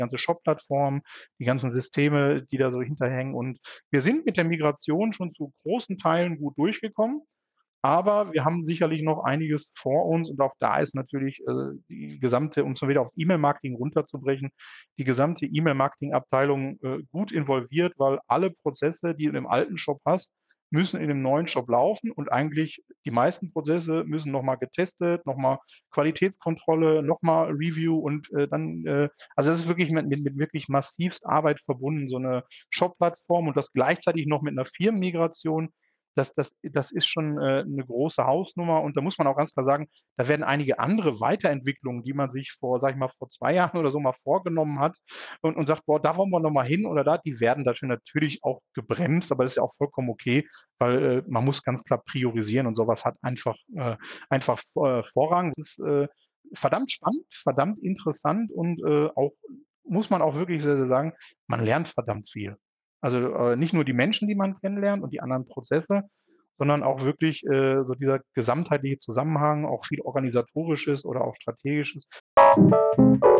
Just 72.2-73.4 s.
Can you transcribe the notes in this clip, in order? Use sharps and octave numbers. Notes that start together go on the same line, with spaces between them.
C#5 D#5 E5 G#5 A#5 B5
A2 C3 E3 F#3 G3 D#4
A4 D5 E5
E2 C3 G#3 C4
F#4 G#4 A4 B4 C#5 D5